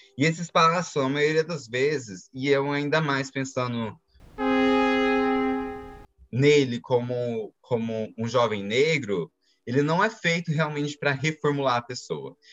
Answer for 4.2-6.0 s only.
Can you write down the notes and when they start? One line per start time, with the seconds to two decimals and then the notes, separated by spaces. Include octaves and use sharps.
4.39 C4 G#4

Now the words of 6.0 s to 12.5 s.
nele como, como um jovem negro, ele não é feito realmente para reformular a pessoa.